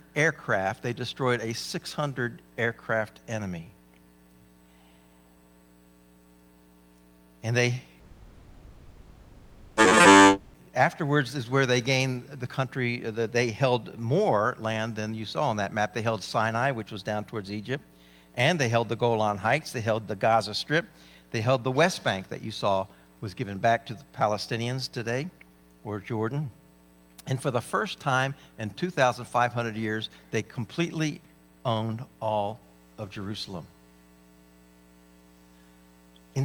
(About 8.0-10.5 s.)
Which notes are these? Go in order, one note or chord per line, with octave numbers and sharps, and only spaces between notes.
A2
F#2
A2
F3
G2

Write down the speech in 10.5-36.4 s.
afterwards is where they gained the country uh, that they held more land than you saw on that map. They held Sinai, which was down towards Egypt, and they held the Golan Heights, they held the Gaza Strip, they held the West Bank that you saw was given back to the Palestinians today, or Jordan. And for the first time in 2,500 years, they completely owned all of Jerusalem. In